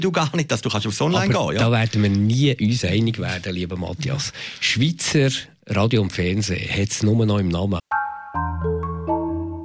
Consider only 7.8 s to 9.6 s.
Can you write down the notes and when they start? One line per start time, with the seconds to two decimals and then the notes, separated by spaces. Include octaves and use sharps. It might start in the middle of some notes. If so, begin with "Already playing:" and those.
7.91 G#5 A5 C#6 E6 F6 G6
8.34 E2 E3 A#5 C6 G6
8.62 E3 A4
8.83 C#6
9.07 E4 D#5 A5 A#5
9.28 F2